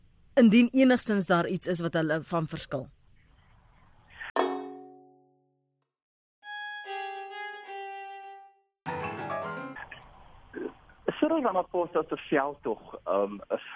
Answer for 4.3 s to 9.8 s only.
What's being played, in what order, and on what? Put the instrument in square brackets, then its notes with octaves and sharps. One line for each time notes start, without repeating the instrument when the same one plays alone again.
[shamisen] C#3 F#4
[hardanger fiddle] G#5
G4 G#4
G#4
G4
[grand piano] G1 F2 B4 A#5 A6
E1 A2 G#3 G#4 C#6 E7
G1 G3 G#5
C#5 D#5 E5 G#5 C#6 D6
E2 G#3 C6 F6
C#3 C4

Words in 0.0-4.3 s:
indien enigstens daar iets is wat hulle van verskil.